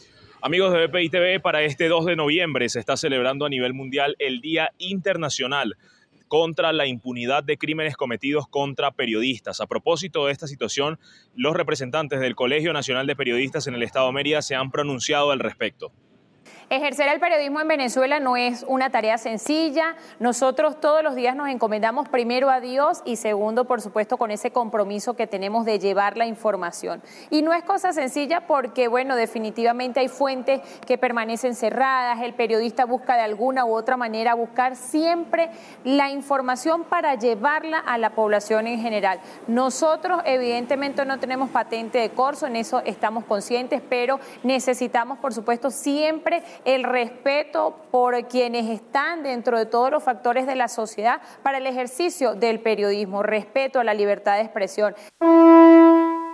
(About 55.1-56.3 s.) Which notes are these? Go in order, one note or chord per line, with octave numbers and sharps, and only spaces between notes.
E4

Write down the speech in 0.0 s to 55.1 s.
Amigos de BPI TV, para este 2 de noviembre se está celebrando a nivel mundial el Día Internacional contra la impunidad de crímenes cometidos contra periodistas. A propósito de esta situación, los representantes del Colegio Nacional de Periodistas en el Estado de Mérida se han pronunciado al respecto. Ejercer el periodismo en Venezuela no es una tarea sencilla. Nosotros todos los días nos encomendamos primero a Dios y segundo, por supuesto, con ese compromiso que tenemos de llevar la información. Y no es cosa sencilla porque, bueno, definitivamente hay fuentes que permanecen cerradas. El periodista busca de alguna u otra manera buscar siempre la información para llevarla a la población en general. Nosotros, evidentemente, no tenemos patente de corso, en eso estamos conscientes, pero necesitamos, por supuesto, siempre el respeto por quienes están dentro de todos los factores de la sociedad para el ejercicio del periodismo, respeto a la libertad de expresión,